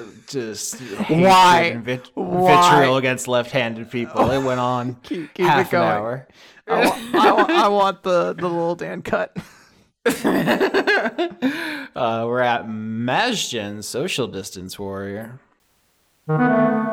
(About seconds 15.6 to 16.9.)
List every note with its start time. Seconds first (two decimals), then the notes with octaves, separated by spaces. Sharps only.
16.29 D#3
16.39 B3
16.49 A3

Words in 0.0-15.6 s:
just Why? vit- Why? vitriol against left-handed people. It went on Keep- keep half an hour. I, wa- I, wa- I want the the Little Dan cut. Uh, we're at Majgen, social distance warrior.